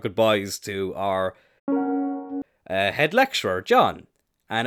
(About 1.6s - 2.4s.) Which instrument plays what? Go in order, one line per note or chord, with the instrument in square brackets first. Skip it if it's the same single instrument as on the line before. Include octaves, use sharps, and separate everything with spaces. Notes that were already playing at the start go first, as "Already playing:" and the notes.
[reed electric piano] C#4
A#4
F#5